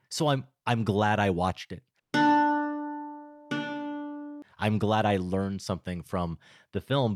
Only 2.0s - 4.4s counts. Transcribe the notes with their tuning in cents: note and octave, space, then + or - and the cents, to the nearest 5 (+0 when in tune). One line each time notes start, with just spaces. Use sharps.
D4 +10
D4 -5